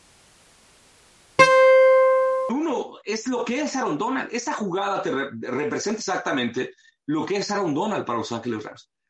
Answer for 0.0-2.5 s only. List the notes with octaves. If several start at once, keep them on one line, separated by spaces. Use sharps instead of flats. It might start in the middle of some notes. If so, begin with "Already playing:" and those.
C5